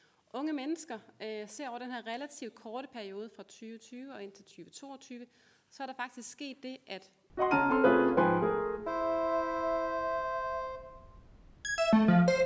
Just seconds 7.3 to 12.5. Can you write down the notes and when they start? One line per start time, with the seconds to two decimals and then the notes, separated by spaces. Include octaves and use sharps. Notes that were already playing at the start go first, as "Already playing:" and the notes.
7.37 F#4 D#5 F#5 C6
7.51 C#3 A5 A#5 F6 D#7
7.69 C4 A4 C6 F6
7.84 C3 A3 C#4 F4 G#4 B4
8.17 G#2 F3 B4 G5 G#5 C6
8.41 A3 G#4 A#4
8.87 E4 C5 E5
11.65 G#6
11.78 E5
11.93 A3
12.08 F3
12.28 C5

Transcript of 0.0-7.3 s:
unge mennesker, øh, ser over den her relativt korte periode fra 2020 og indtil 2022, så er der faktisk sket det, at